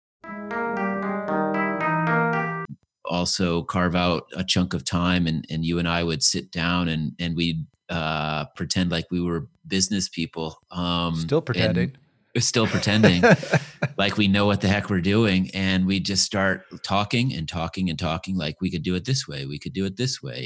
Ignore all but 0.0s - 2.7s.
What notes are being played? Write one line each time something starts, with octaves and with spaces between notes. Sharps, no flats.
G#3 E4
A#3
G3 G4
G#3
D#3 G3
E4
E3 D#4
A#3
G4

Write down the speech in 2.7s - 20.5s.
also carve out a chunk of time, and and you and I would sit down and and we'd uh, pretend like we were business people. Um, Still pretending. Still pretending like we know what the heck we're doing and we just start talking and talking and talking like we could do it this way we could do it this way